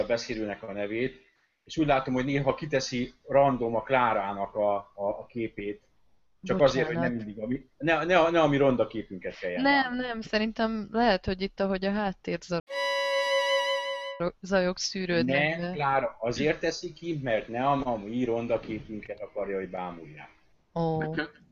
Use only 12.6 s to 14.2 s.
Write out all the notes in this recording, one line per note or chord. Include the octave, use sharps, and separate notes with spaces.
C#5 B5